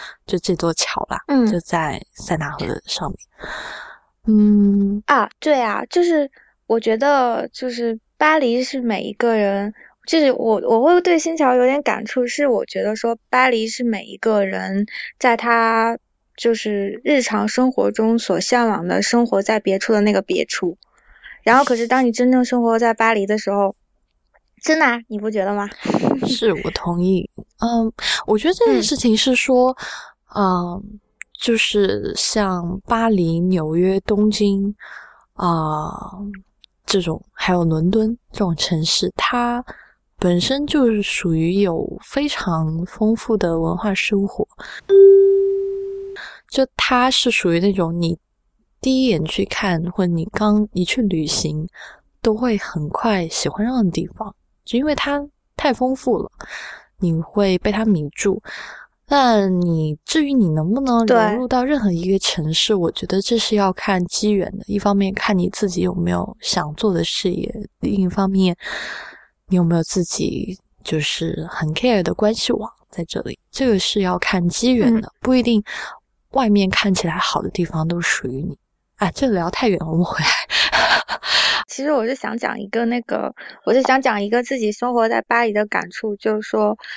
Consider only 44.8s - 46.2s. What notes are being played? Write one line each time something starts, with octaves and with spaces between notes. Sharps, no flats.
G4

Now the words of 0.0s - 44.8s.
就这座桥啦，嗯，就在塞纳河的上面，嗯。啊，对啊，就是我觉得就是巴黎是每一个人，就是我我会对新桥有点感触，是我觉得说巴黎是每一个人在他。就是日常生活中所向往的生活在别处的那个别处。然后，可是当你真正生活在巴黎的时候，真的，你不觉得吗？是我同意。嗯，我觉得这件事情是说，嗯，就是像巴黎、纽约、东京啊这种，还有伦敦这种城市，它本身就是属于有非常丰富的文化生活。